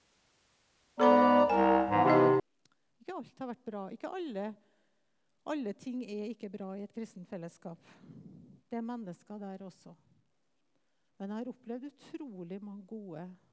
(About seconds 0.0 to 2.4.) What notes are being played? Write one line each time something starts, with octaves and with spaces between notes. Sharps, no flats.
G#2 B3 A4 C5 D5 A#5 B5
C2 A#4 G#5
G#2 E3 F3 B3
C3 D#4 G4 D#5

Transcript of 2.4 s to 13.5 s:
Ikke alt har vært bra. Ikke alle, alle ting er ikke bra i et kristent fellesskap. Det er mennesker der også. Men jeg har opplevd utrolig mange gode